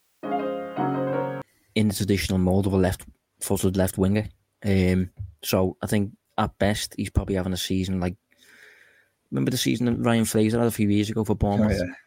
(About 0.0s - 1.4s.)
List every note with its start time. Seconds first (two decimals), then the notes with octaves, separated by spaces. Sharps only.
0.23 F3 G#3 C#4 D#5
0.31 F5
0.39 C5 D#5
0.76 C#3 F#3 A#3 C#4 D#5 F#5
0.94 C5 D#5
1.07 C5
1.13 A#4 C#5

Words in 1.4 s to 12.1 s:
in the traditional mould of a left-footed left winger. Um, so I think at best he's probably having a season like remember the season that Ryan Fraser had a few years ago for Bournemouth, oh, yeah.